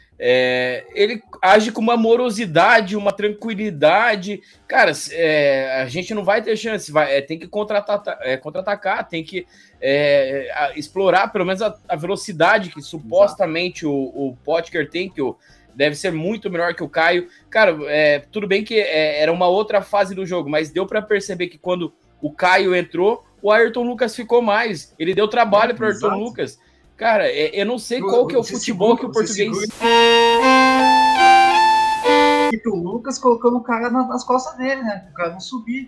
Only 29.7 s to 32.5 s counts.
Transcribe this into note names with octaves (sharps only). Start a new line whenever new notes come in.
A#3 A#5
C4 C5
A5
F4 G5
A5
D4 B4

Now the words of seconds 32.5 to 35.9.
O Lucas colocando o cara nas costas dele, né? O cara não subir.